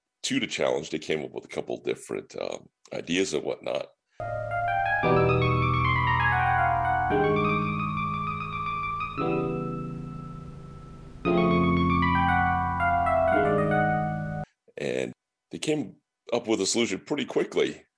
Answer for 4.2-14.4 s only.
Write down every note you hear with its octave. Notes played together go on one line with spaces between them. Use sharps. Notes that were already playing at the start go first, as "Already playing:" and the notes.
Already playing: A2 D5 D#5 F5
F5
G5
G#5
E2 B2 G3 B3 D#4 D6
E6
D#6
C#6
D6
C#6
C6
B5
A#5
G#5
F#5
G5
F#5
F5
F#5
G2 D#3 G#3 G5
C#6
D6
D#6
D6
D#6
D#6
D6
D6
D#6
D#6
D6
D6
D6
D#6
C#3 E3 G3 B3 E6
F2 C#3 F3 A3 C4 D#6
C#6
C#6
C#6
C#6
D6
B5
G5
F#5
F5
E5
F#5
G2 D#3 G#3 F5
D5
D#5
F#5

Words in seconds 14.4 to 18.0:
and they came up with a solution pretty quickly.